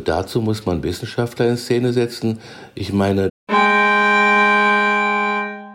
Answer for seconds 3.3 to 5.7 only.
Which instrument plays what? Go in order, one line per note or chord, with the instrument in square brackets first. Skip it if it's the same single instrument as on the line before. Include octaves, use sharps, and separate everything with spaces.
[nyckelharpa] G#3 G5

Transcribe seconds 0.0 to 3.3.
dazu muss man Wissenschaftler in Szene setzen. Ich meine,